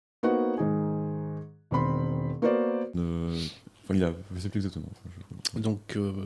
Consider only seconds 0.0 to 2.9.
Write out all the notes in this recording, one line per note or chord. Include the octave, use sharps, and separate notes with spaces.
A#3 B3 D#4 F#4 C5 F#5
G#2 D#3 D#4 G#4
E1 D#3 C4 B5 C6
A#3 B3 F#4 A#4 C5 D5